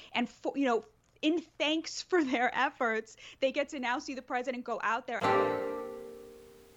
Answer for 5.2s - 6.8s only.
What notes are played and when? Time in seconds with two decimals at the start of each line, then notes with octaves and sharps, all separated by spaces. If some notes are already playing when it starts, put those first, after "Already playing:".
5.21 A#3 C4 D4 G4 A4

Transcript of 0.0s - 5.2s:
And for, you know in thanks for their efforts, they get to now see the president go out there